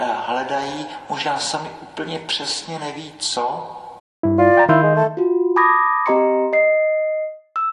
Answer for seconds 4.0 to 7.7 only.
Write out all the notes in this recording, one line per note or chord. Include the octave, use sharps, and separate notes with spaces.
G2 E4
F4 D5
G5 A#5
D#3 E4 F5 C6 G6
G#3
A3 A5
F4 F#4
A5 B5 D6 D#6 G#6 A#6
C4 G4 D#5 A#5 C6 C#7
D#5 C7
E6